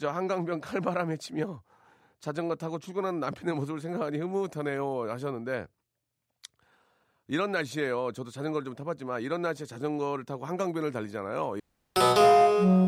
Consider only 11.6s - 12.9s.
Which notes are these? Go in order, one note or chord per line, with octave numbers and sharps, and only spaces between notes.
B2 F#3
G#3 F5
F#3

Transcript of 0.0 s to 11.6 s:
저 한강변 칼바람에 치며 자전거 타고 출근하는 남편의 모습을 생각하니 흐뭇하네요 하셨는데 이런 날씨에요. 저도 자전거를 좀 타봤지만 이런 날씨에 자전거를 타고 한강변을 달리잖아요.